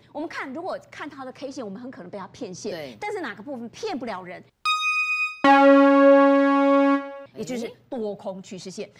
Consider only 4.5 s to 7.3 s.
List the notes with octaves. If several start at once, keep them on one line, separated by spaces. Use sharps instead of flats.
D#6
C#4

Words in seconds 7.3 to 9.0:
也就是多空趋势线。